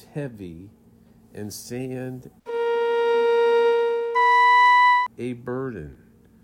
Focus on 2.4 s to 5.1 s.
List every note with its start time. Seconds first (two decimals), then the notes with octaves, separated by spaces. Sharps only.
2.51 A#4
4.16 B5